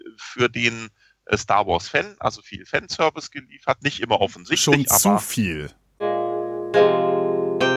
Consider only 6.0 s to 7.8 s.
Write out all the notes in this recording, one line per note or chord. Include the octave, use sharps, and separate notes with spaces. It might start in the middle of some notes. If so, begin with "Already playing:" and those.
Already playing: A#2 G#3
C3 F3 G#3
C3 G5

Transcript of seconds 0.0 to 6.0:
für den äh, Star Wars Fan, also viel Fanservice geliefert, nicht immer offensichtlich. Schon zu viel.